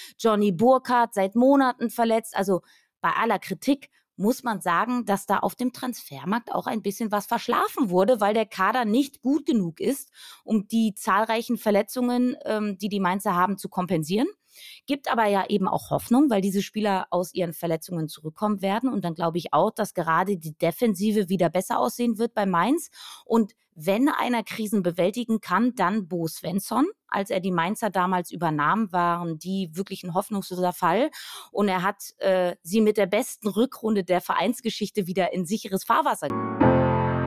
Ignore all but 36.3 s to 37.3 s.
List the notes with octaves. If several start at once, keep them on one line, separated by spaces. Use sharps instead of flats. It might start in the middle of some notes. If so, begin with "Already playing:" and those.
Already playing: A2 F#3 A#3 C#4 C#6
F2 C3 F3 A3 C4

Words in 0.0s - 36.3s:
Johnny Burkhardt seit Monaten verletzt. Also bei aller Kritik muss man sagen, dass da auf dem Transfermarkt auch ein bisschen was verschlafen wurde, weil der Kader nicht gut genug ist, um die zahlreichen Verletzungen, ähm, die die Mainzer haben, zu kompensieren. Gibt aber ja eben auch Hoffnung, weil diese Spieler aus ihren Verletzungen zurückkommen werden. Und dann glaube ich auch, dass gerade die Defensive wieder besser aussehen wird bei Mainz. Und wenn einer Krisen bewältigen kann, dann Bo Svensson. Als er die Mainzer damals übernahm, waren die wirklich ein hoffnungsloser Fall. Und er hat äh, sie mit der besten Rückrunde der Vereinsgeschichte wieder in sicheres Fahrwasser